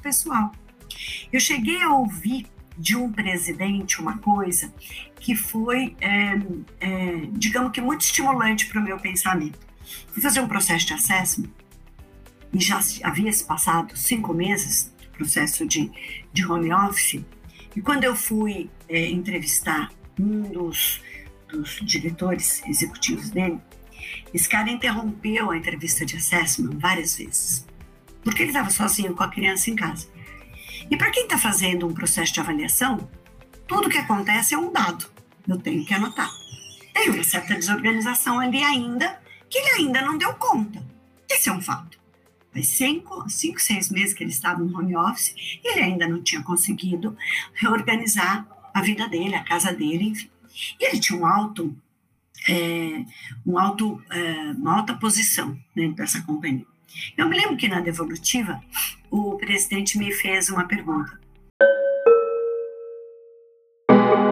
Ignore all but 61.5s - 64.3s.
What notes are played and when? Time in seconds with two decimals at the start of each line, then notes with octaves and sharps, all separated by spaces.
61.61 C#5
62.06 A#4
63.89 B2 G#3 B3 G4 G#4
64.12 G#4